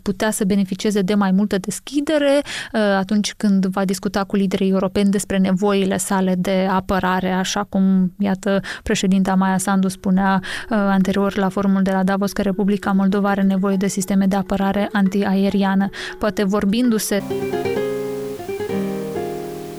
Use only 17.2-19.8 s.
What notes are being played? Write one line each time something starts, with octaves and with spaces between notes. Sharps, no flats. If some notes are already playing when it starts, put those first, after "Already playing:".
Already playing: C#3 G3 C4
G4
G4
F4 G#4
G4 A#4
G#4 C5
F4
G4
G#4
D#3 G3 C4 G4 A#4
F4 G#4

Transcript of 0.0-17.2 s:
putea să beneficieze de mai multă deschidere atunci când va discuta cu liderii europeni despre nevoile sale de apărare, așa cum, iată, președinta Maia Sandu spunea anterior la forumul de la Davos că Republica Moldova are nevoie de sisteme de apărare antiaeriană. Poate vorbindu-se